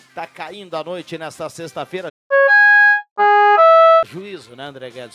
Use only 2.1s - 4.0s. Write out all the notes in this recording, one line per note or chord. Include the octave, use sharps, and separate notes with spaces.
C#5
G#5
G#4
E5